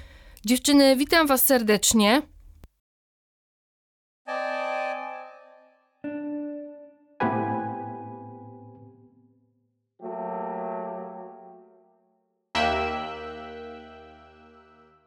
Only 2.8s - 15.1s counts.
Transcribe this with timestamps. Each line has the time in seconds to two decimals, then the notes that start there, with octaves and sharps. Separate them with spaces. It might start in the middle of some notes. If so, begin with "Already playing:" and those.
4.28 C4 D5 D#5 G#5 A5
6.04 D4
7.20 A2 B3 C4 G4 B4 G#5
10.02 F#3 A3 A#3 G4
12.55 D#2 A#3 E5 G5 E6 F#6